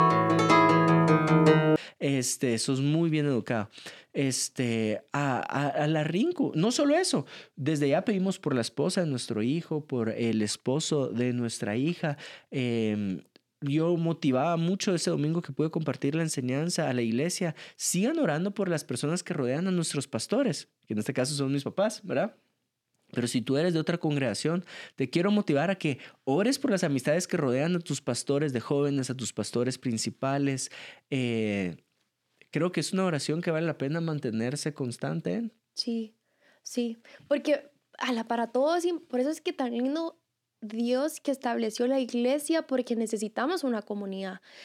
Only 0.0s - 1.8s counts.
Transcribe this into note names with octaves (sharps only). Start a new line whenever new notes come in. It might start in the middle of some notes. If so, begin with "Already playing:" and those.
Already playing: E3 E4 F#4 A4
A2
E3
A4
A2 E4 G#4
E3
E2
D#3
E2
D#3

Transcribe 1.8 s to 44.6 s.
este, sos muy bien educado. Este, a, a, la Rinku, no solo eso, desde ya pedimos por la esposa de nuestro hijo, por el esposo de nuestra hija, eh, yo motivaba mucho ese domingo que pude compartir la enseñanza a la iglesia. Sigan orando por las personas que rodean a nuestros pastores. que en este caso son mis papás, ¿verdad? Pero si tú eres de otra congregación, te quiero motivar a que ores por las amistades que rodean a tus pastores de jóvenes, a tus pastores principales. Eh, creo que es una oración que vale la pena mantenerse constante. Sí, sí, porque la para todos, por eso es que tan lindo Dios que estableció la iglesia porque necesitamos una comunidad